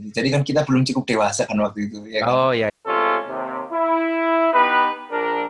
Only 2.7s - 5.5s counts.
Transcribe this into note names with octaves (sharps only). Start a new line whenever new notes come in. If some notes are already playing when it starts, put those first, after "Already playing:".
A1 C3 G#3 C#4 F4 A4
D#2 C3
E4
B3 D#4 G4 B4
A#1 D4 A#4